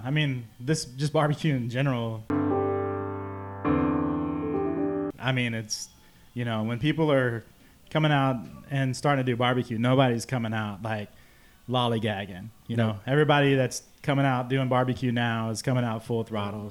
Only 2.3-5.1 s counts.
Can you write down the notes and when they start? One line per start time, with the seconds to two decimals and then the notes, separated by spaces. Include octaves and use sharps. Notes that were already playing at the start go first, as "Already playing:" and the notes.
Already playing: G2 D3 A3 C4
2.50 D4 G4
3.65 E2 D3 C4
4.42 A4
4.54 G4
4.64 E4
4.76 D4 G4